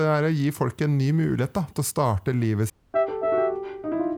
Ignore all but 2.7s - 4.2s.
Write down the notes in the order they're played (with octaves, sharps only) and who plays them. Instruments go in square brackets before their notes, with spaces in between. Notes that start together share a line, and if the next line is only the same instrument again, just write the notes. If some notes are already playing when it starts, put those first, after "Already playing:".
[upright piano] G4 [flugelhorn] E5
[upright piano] A4
[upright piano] A4 [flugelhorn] E5
[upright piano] F#4
G4
D#4
E4
F4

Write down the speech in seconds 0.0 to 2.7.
der å gi folk en ny mulighet da, til å starte livet